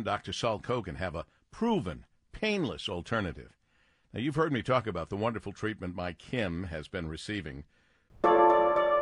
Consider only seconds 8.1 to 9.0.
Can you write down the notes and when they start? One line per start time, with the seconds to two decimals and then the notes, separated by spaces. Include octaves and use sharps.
8.24 F4 A4 C#5 D5
8.50 D5
8.76 D5